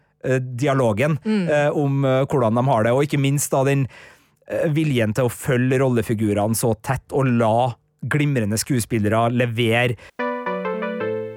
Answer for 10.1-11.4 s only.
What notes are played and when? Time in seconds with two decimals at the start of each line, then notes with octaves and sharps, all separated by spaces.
10.19 B3 B4 D5
10.46 F#3 B4 D5
10.65 A4 C5
10.73 A3
10.82 B4 D5
11.00 A2 A4 C5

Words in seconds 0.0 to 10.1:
dialogen mm. om hvordan de har det, og ikke minst da den Eh, viljen til å følge rollefigurene så tett og la glimrende skuespillere levere